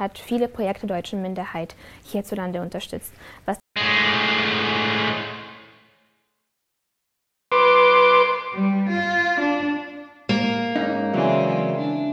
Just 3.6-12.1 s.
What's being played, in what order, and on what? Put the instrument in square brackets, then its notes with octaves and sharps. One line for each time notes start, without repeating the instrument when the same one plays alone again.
[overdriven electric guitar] A2 G#3
[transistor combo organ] B4 C6 D6
[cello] G3
F4
D4
[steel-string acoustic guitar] A#3
[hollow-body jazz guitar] G#2 C#4 D#4
[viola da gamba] C#3 G#3 C4 [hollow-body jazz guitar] E3 F#3 [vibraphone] D5 E5 G#5
[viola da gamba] D4